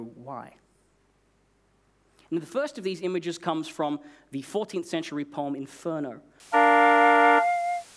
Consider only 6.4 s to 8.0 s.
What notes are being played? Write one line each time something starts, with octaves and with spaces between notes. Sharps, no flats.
D4 A#4 F5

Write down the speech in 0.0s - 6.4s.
why. And the first of these images comes from the 14th century poem Inferno,